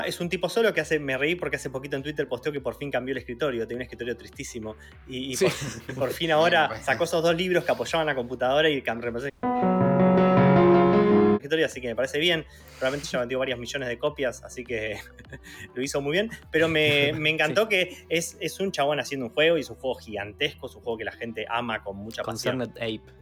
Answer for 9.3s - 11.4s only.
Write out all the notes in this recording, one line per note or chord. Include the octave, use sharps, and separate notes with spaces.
B3
F#3
C#3
F#3
F#3
C#3
F4
F4
G#3
G#2